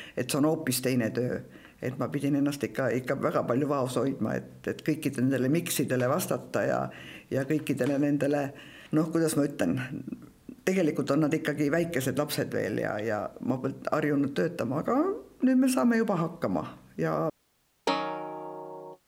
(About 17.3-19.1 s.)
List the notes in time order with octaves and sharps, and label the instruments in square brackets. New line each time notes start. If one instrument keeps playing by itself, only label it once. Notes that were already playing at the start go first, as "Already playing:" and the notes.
[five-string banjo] D#3 F#3 C#4 A#4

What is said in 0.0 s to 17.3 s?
et see on hoopis teine töö. et ma pidin ennast ikka, ikka väga palju vaos hoidma, et, et kõikidele nendele miksidele vastata ja, ja kõikidele nendele noh, kuidas ma ütlen tegelikult on nad ikkagi väikesed lapsed veel ja, ja ma polnud harjunud töötama, aga nüüd me saame juba hakkama ja